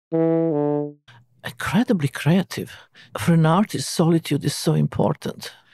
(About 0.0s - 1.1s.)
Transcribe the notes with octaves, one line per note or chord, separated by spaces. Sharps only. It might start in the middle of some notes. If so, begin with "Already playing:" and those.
E3
D3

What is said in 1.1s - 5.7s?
incredibly creative. For an artist, solitude is so important.